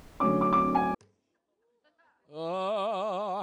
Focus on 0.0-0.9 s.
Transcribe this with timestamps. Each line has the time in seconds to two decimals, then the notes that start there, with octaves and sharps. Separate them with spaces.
0.20 D3 F#3 A3 C#4 D6
0.41 D6
0.53 D6
0.75 G#5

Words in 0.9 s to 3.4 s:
Oh,